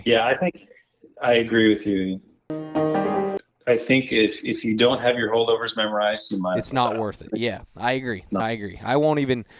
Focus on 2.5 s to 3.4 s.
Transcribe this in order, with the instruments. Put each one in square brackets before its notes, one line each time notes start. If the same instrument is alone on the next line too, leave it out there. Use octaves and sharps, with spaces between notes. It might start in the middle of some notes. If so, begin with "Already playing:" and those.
Already playing: [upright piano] D#3 D#4
D#3 D#4
G3 G4
G#3 G#4
G3 G4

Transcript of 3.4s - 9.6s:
I think if if you don't have your holdovers memorized, you might. It's not worth it. Yeah, I agree. No. I agree. I won't even.